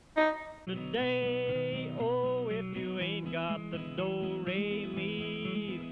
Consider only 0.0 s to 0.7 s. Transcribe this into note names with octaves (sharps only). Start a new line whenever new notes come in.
D#4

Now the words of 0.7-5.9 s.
today. Oh, if you ain't got the do re mi,